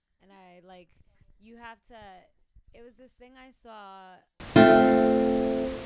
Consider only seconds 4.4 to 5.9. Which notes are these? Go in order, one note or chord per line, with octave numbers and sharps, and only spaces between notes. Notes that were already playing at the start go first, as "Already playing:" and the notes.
A3 C4 F4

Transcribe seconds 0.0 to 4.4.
and I like you have to. It was this thing I saw